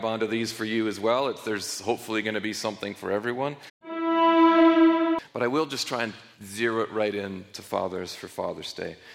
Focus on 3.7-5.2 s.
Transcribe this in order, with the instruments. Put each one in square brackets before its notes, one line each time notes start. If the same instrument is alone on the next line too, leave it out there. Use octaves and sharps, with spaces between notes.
[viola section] E4